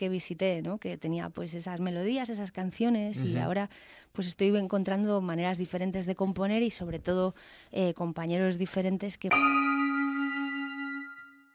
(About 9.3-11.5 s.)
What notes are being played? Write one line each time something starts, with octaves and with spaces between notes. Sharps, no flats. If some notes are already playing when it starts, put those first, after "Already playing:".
C#4 D#6 F6 B6 D7